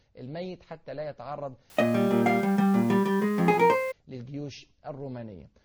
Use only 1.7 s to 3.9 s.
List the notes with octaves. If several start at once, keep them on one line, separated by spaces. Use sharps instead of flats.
A#2 D#5
G3
A#2
G3 F5
G3
G3
A#2
G3
G3
G#3
F2
G#4
F2
A#4
C5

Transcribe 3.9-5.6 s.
للجيوش الرومانية.